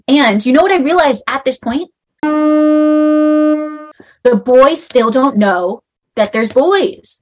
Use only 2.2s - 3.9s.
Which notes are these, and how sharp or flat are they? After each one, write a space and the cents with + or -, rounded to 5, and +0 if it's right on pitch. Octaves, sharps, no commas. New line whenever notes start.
D#4 -40